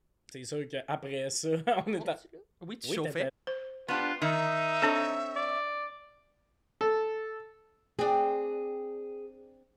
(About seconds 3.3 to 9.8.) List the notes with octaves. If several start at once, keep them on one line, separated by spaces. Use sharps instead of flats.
C5
B3 D4 F4 G4
D#3 D#4 E5
C4 D4 A4 C#5
D5
A4
C4 D4 G#4